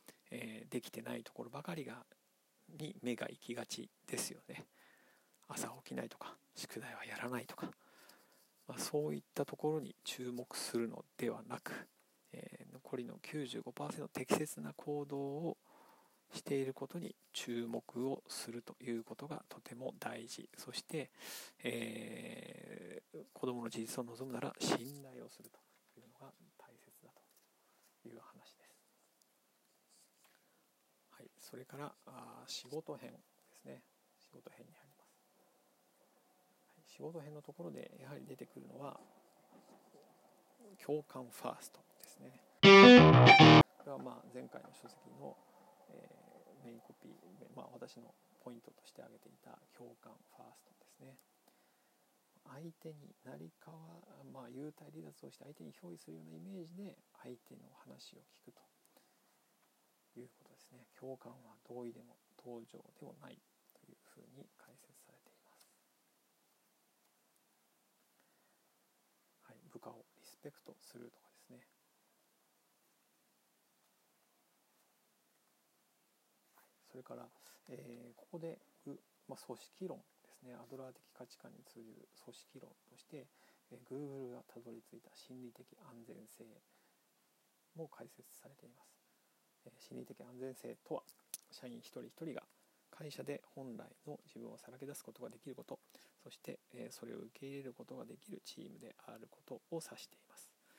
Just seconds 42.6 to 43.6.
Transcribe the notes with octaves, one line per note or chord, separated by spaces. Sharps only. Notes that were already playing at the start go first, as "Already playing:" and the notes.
G3
B3
D#2
B1
F#4 G5
A#2 D#3